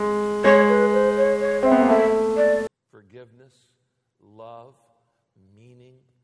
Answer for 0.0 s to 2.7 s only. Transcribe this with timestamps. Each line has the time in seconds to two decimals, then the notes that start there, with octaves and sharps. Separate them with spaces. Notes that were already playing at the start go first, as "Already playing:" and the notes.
Already playing: G#3
0.44 G#3 C#5
0.69 B4
0.93 C5
1.17 C#5
1.41 C#5
1.63 C4 E5
1.71 B3
1.80 A#3
1.89 A3 E5
2.37 D5